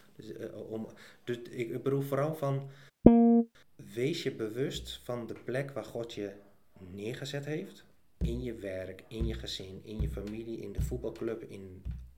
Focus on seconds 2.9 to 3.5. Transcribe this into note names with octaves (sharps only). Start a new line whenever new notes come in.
A#3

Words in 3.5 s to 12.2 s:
wees je bewust van de plek waar God je neergezet heeft. In je werk, in je gezin, in je familie, in de voetbalclub, in,